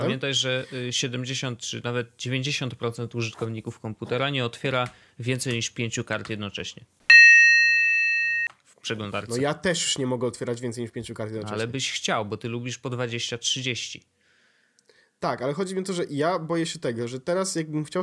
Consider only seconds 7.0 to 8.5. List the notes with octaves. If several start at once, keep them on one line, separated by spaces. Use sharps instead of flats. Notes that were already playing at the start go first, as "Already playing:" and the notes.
A#6 E7